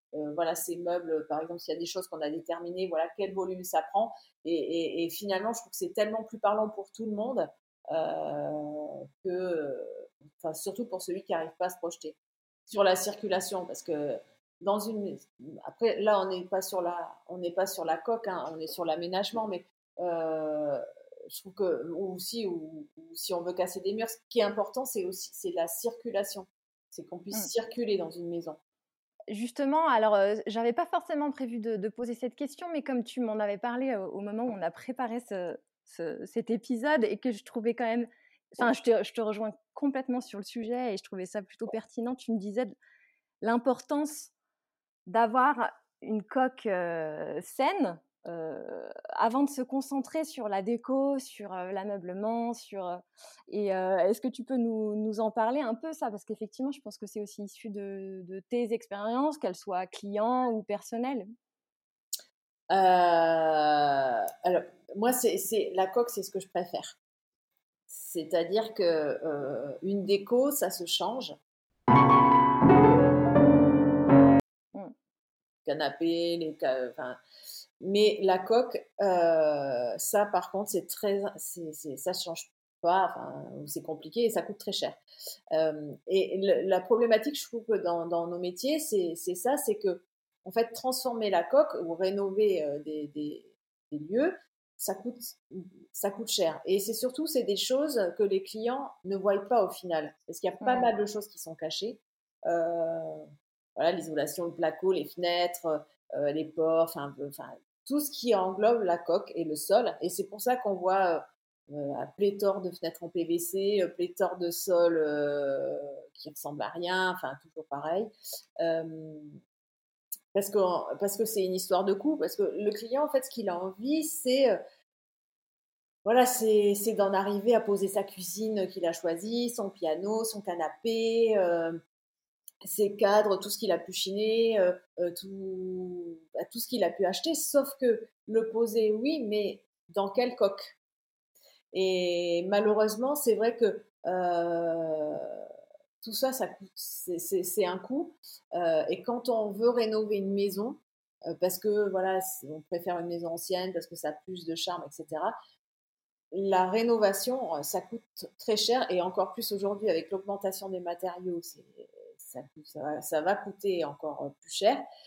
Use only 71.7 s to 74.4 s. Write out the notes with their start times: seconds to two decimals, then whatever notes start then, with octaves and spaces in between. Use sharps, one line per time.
71.88 C#2 B2 B5
71.95 C#6
72.02 B5
72.09 C#6
72.17 B5
72.24 C#6
72.32 B5
72.61 F1 F2 D3 B5
72.69 F#4
72.76 G#4
72.83 A4
72.91 B4
72.98 C#5
73.25 F5
73.35 F#1 F#2 D3 D5
74.07 F#1 F#2 C#3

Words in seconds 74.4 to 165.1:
Mmh. Canapé, les, enfin, mais la coque, euh, ça par contre, c'est très, c'est, ça change pas, enfin, c'est compliqué et ça coûte très cher. Euh, et la problématique, je trouve que dans, dans nos métiers, c'est, c'est ça, c'est que en fait, transformer la coque ou rénover euh, des, des, des, lieux, ça coûte, ça coûte cher. Et c'est surtout, c'est des choses que les clients ne voient pas au final, parce qu'il y a pas mal de choses qui sont cachées. Voilà, l'isolation, le placo, les fenêtres, les ports, enfin, enfin, tout ce qui englobe la coque et le sol. Et c'est pour ça qu'on voit euh, un pléthore de fenêtres en PVC, euh, pléthore de sols euh, qui ressemblent à rien, enfin toujours pareil. Euh, parce que c'est une histoire de coût, parce que le client en fait ce qu'il a envie c'est voilà, c'est d'en arriver à poser sa cuisine qu'il a choisie, son piano, son canapé, euh, ses cadres, tout ce qu'il a pu chiner, euh, euh, tout, bah, tout ce qu'il a pu acheter, sauf que le poser, oui, mais dans quelle coque? Et malheureusement, c'est vrai que euh, tout ça, ça c'est un coût. et quand on veut rénover une maison, parce que voilà, on préfère une maison ancienne, parce que ça a plus de charme, etc. La rénovation, ça coûte très cher et encore plus aujourd'hui avec l'augmentation des matériaux, ça, va, coûter encore euh, plus cher